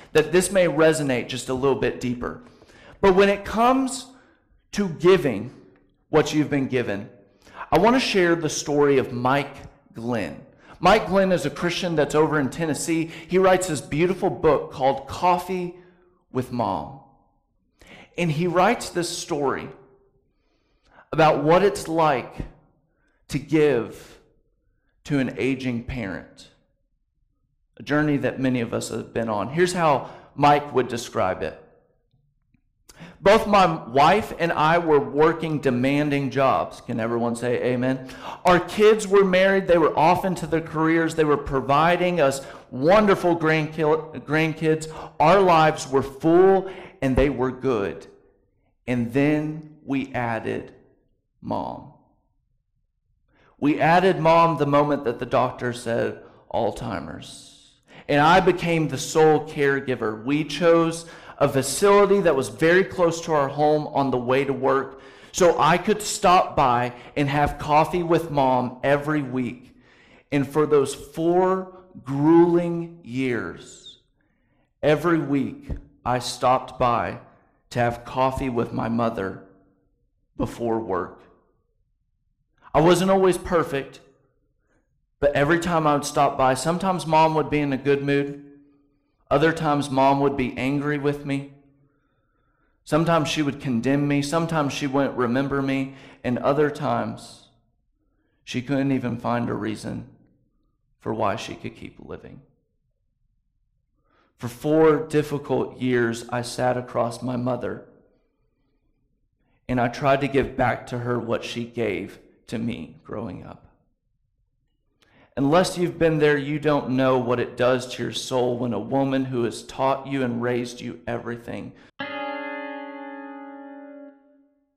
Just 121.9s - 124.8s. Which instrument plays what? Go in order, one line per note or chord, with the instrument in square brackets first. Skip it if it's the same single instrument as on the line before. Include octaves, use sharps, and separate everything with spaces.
[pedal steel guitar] C#4 D4 G#4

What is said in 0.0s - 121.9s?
that this may resonate just a little bit deeper. But when it comes to giving what you've been given, I want to share the story of Mike Glenn. Mike Glenn is a Christian that's over in Tennessee. He writes this beautiful book called Coffee with Mom. And he writes this story about what it's like to give to an aging parent. A journey that many of us have been on. Here's how Mike would describe it. Both my wife and I were working demanding jobs. Can everyone say amen? Our kids were married. They were off into their careers. They were providing us wonderful grandkids. Our lives were full and they were good. And then we added mom. We added mom the moment that the doctor said Alzheimer's. And I became the sole caregiver. We chose a facility that was very close to our home on the way to work so I could stop by and have coffee with mom every week. And for those four grueling years, every week I stopped by to have coffee with my mother before work. I wasn't always perfect, but every time I would stop by, sometimes mom would be in a good mood. Other times, mom would be angry with me. Sometimes she would condemn me. Sometimes she wouldn't remember me. And other times, she couldn't even find a reason for why she could keep living. For four difficult years, I sat across my mother and I tried to give back to her what she gave to me growing up. Unless you've been there, you don't know what it does to your soul when a woman who has taught you and raised you everything